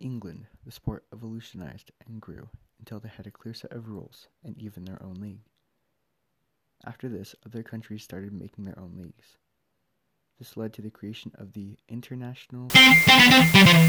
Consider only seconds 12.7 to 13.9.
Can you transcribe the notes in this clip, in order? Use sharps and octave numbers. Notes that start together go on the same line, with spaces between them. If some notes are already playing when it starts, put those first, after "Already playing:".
C4
C4
B3
C4
G3
F3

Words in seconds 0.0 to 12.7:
England, the sport evolutionized and grew until they had a clear set of rules and even their own league. After this, other countries started making their own leagues. This led to the creation of the International